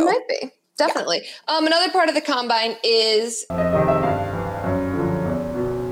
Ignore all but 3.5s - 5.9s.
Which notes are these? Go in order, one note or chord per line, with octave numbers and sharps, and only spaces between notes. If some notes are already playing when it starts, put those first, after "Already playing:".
Already playing: F2 E5
D#5
C3 D#3 D#5
E5
G2 F5
E3
F#2
D3 F3
E2
B2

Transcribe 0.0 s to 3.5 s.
might be. Definitely. Yeah. Um, another part of the combine is